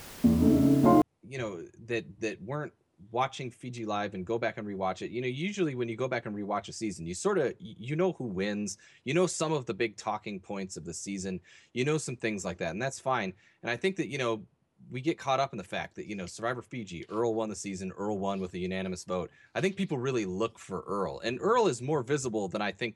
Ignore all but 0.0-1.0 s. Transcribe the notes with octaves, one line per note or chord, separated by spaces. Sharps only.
E2
F2 C#3 A3 D#4
B1 D#4 F4 C#5 F5 C6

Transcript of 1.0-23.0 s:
you know, that that weren't watching Fiji live and go back and rewatch it, you know, usually when you go back and rewatch a season, you sort of you know who wins, you know some of the big talking points of the season, you know some things like that, and that's fine. And I think that you know we get caught up in the fact that you know Survivor Fiji, Earl won the season, Earl won with a unanimous vote. I think people really look for Earl, and Earl is more visible than I think